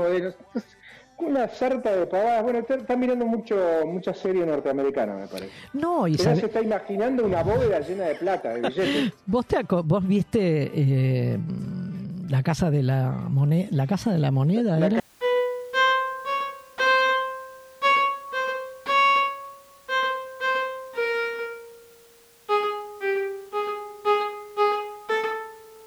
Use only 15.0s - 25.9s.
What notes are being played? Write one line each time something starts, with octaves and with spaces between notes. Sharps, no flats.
B4
C5
C#5
C5
C#5
C5
C#5
C5
C5
A#4
G#4
G4
G#4
G#4
G#4
A4